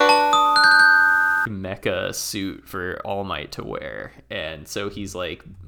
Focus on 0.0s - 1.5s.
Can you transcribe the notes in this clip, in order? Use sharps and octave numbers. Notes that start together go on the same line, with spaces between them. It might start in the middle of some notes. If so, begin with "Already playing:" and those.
Already playing: D4 F#4 B4
A5
D#6
F#6
G6
F#6
G6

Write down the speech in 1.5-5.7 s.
mecha suit for All Might to wear, and so he's like